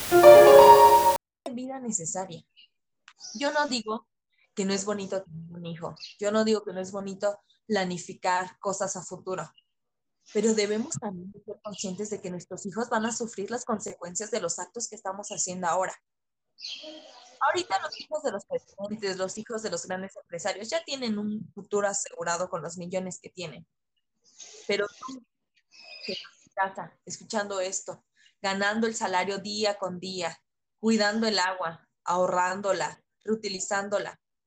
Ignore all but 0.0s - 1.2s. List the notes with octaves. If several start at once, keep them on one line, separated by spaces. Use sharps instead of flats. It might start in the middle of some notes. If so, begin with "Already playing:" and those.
F4
D5
G#4
C#5
A#5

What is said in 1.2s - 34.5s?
vida necesaria. Yo no digo que no es bonito tener un hijo, yo no digo que no es bonito planificar cosas a futuro. Pero debemos también ser conscientes de que nuestros hijos van a sufrir las consecuencias de los actos que estamos haciendo ahora. Ahorita los hijos de los presidentes, los hijos de los grandes empresarios ya tienen un futuro asegurado con los millones que tienen. Pero tú, escuchando esto, ganando el salario día con día, cuidando el agua, ahorrándola, reutilizándola,